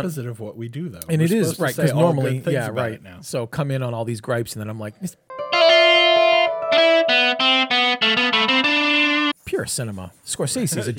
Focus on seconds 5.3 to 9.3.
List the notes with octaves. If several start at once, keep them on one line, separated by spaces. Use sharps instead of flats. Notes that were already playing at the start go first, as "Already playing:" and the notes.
Already playing: C5
D5
F4 E5
E4
F4
E5
A4
B4
D5
E5
D4
E4
B3
C4
B3
A3 F5
B3 A5
A3 B5
C4 D6
D4 D6
C6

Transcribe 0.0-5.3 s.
opposite of what we do, though. And We're it is right because normally, yeah, right. Now. So come in on all these gripes, and then I'm like, it's